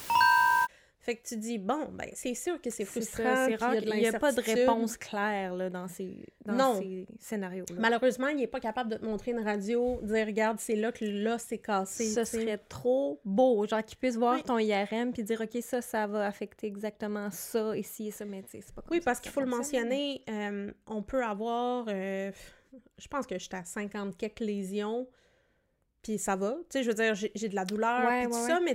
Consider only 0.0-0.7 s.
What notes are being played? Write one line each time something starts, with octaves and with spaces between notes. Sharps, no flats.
A#5
B5
G6